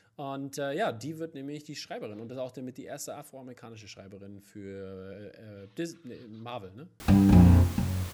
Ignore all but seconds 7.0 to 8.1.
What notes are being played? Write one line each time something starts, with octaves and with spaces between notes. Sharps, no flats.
G2
A#1 F2
F#2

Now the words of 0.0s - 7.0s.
Und äh, ja, die wird nämlich die Schreiberin und das ist auch damit die erste afroamerikanische Schreiberin für äh, Dis nee, Marvel, ne?